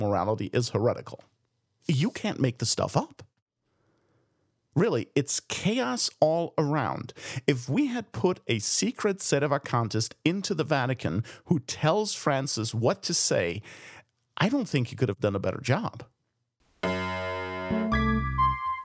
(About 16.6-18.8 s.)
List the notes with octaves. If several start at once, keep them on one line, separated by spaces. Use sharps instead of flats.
F#2
F#3 A3
C2 D6 G#6 B6
C6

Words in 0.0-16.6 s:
morality is heretical. You can't make this stuff up. Really, it's chaos all around. If we had put a secret set of sedevacantist into the Vatican who tells Francis what to say, I don't think he could have done a better job.